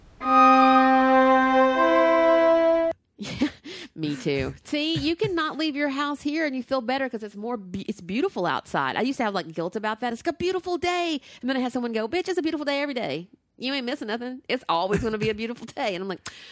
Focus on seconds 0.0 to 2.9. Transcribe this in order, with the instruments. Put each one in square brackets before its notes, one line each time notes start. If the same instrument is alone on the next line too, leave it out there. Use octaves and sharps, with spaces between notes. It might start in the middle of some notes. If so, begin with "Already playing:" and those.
[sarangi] C4 [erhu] D#6
[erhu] C5
[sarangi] E4